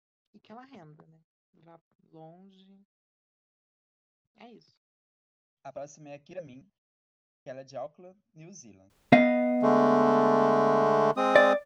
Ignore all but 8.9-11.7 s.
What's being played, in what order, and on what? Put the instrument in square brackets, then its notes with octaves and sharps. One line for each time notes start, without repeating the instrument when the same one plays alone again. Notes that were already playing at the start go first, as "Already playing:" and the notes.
[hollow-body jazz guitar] B3 D#5 F5
[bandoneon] D3 G#3 A3
G#3 C4 D#6
[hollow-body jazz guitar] D5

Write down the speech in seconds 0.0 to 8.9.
E que ela renda, né? Vá longe. É isso. A próxima é a Kira Min, que ela é de Auckland, New Zealand.